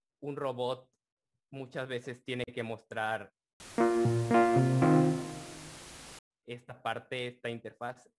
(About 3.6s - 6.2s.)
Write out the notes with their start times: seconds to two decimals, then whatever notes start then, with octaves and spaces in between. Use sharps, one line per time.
3.78 A#3 F4
4.05 A#2
4.31 A#3 F4
4.56 C3
4.82 D#3 C4 F4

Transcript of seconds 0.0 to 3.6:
un robot muchas veces tiene que mostrar